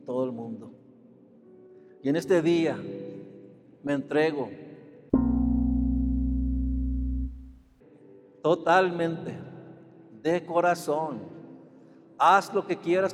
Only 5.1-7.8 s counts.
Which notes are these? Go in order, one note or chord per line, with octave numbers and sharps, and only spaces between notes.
B1 A#3 C4